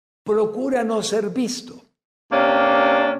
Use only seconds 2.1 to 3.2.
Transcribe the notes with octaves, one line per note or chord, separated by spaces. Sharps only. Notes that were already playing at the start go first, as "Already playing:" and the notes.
C3 A#3 C#4 D4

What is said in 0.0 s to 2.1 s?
Procura no ser visto,